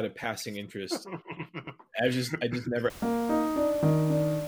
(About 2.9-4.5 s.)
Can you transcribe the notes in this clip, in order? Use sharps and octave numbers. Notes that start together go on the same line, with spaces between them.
A#3
D#4
D4
D#3
D4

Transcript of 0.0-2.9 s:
a passing interest. I just I just never